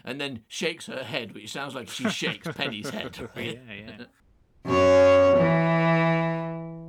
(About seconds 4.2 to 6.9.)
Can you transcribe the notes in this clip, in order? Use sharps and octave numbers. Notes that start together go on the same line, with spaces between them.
F#2 C#5
E3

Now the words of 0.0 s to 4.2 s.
and then shakes her head, which sounds like she shakes Penny's head. right? Yeah, yeah.